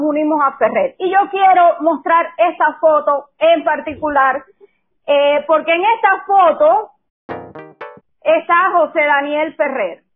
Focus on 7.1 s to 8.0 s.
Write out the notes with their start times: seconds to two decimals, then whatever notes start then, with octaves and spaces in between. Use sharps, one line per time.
7.29 F2 A#2 D#3 A#3 B3 A#4
7.55 D#3 G4
7.81 A4 B4 C#5 D5 G5 A5